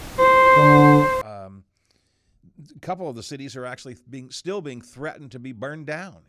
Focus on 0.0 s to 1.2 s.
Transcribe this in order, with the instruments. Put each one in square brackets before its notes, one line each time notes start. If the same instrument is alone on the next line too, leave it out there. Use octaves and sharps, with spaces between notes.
[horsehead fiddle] C5
[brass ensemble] D3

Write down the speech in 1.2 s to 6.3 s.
Um, a couple of the cities are actually being still being threatened to be burned down